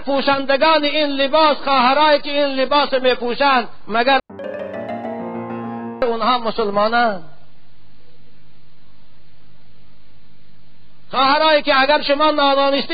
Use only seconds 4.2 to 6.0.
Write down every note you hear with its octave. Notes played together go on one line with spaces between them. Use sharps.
G2
C#5
G#3 C5 D5
D5
G2 C#5 D#5
A#2 D5 E5
A#2 D#5 F5
A#3 E5 F#5
F3
A#2
A#2
A#3
A#2